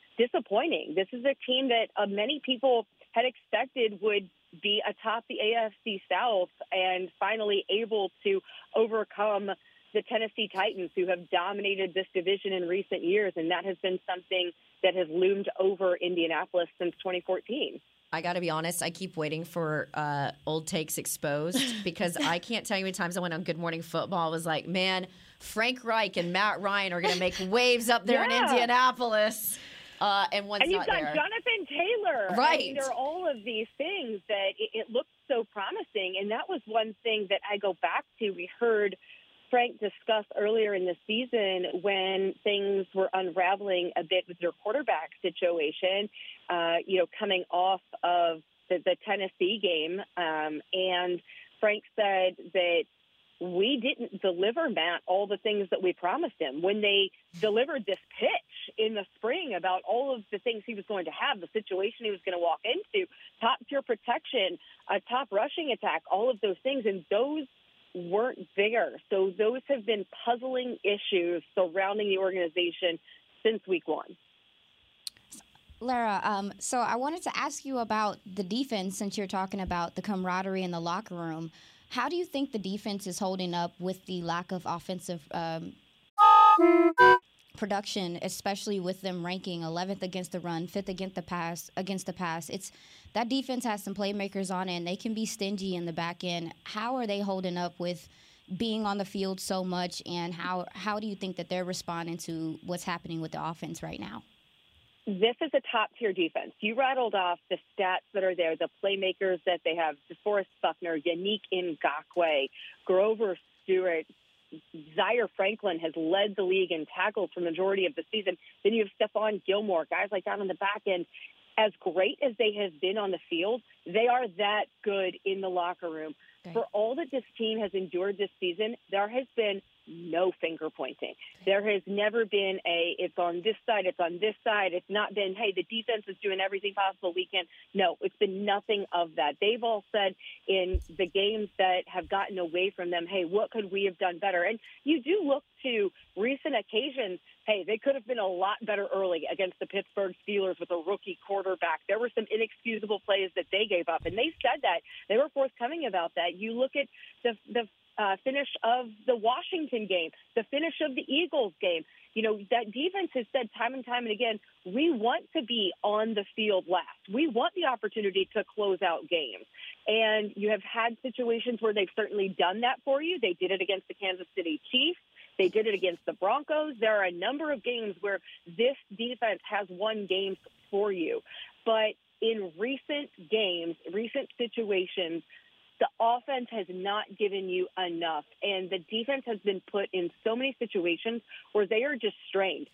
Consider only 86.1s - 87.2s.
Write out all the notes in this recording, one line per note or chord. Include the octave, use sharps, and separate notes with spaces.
G#5 A5 D#6
E4 F4
F#4 B4 B5 G6